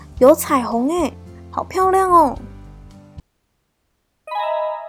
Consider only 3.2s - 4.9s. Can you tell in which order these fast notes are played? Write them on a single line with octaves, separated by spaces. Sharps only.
D#5 B5 G#5 A#5 E5